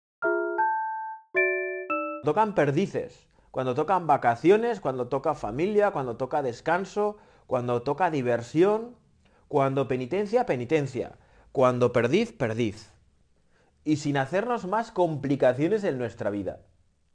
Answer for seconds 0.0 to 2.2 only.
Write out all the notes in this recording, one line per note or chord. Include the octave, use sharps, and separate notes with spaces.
F4 G#4 E5 A#5 F6
A5 G6
F#4 D5 E5 A6 D7
D#4 D5 E6 E7